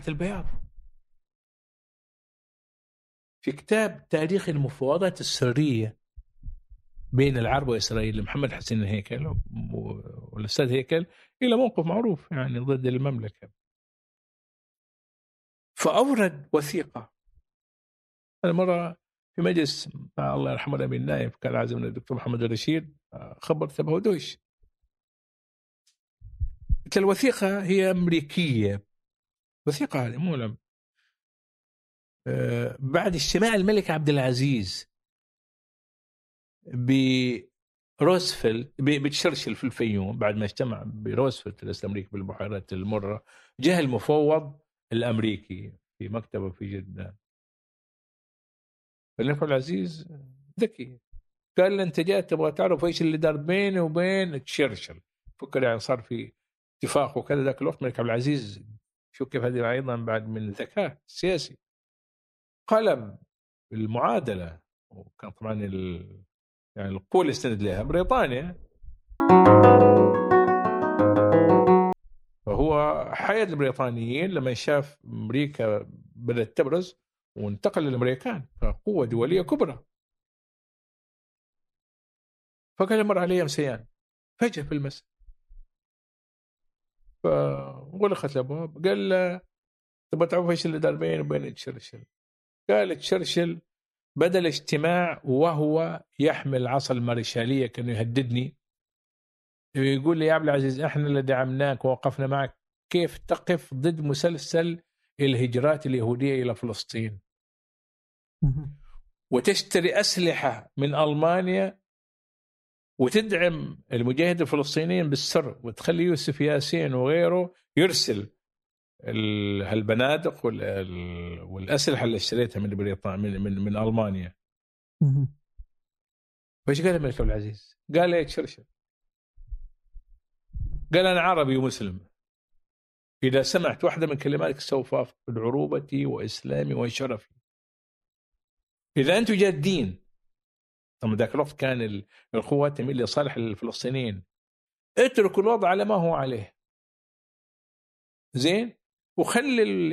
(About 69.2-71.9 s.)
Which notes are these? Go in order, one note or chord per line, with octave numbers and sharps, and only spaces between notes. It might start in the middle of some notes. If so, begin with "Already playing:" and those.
Already playing: C#4 E4
F#3
G#2
B3
B3
F#3
C#5
F#4
F#4
A3
D#4
G#2
G#2
E3
F#3
F#3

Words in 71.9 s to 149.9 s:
فهو حيد البريطانيين لما شاف أمريكا بدات تبرز وانتقل للامريكان فقوة دولية كبرى. فقال مر علي سيان فجأة في المساء. فغلقت الأبواب قال له تبغى تعرف إيش اللي دار بيني وبين تشرشل. قال تشرشل بدا الاجتماع وهو يحمل عصا المارشاليه كانه يهددني يقول لي يا عبد العزيز إحنا اللي دعمناك ووقفنا معك كيف تقف ضد مسلسل الهجرات اليهودية إلى فلسطين؟ وتشتري أسلحة من ألمانيا وتدعم المجاهد الفلسطينيين بالسر وتخلي يوسف ياسين وغيره يرسل. هالبنادق والأسلحة اللي اشتريتها من بريطانيا من, من, من ألمانيا. فايش قال الملك عبد العزيز؟ قال يا تشرشل. قال أنا عربي ومسلم. إذا سمعت واحدة من كلماتك سوف أفقد عروبتي وإسلامي وشرفي. إذا أنتم جادين طبعا ذاك الوقت كان القوات تميل لصالح الفلسطينيين. اتركوا الوضع على ما هو عليه. زين؟ وخلي